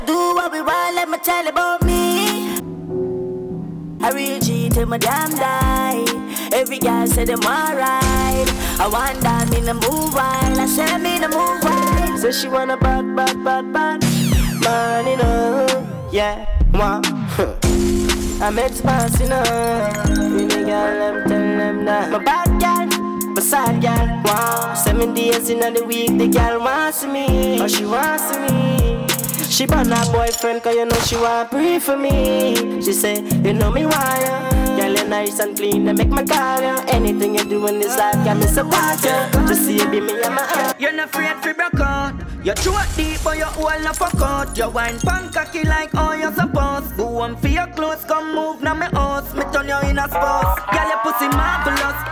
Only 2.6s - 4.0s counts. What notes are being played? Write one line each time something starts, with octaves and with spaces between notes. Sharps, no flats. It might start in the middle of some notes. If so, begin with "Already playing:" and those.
Already playing: F#2 E3 B3 D4 F#4
B2 F#3 C4 F#4
E2 D3 G3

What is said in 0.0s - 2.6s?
do what we want. Let me tell about me.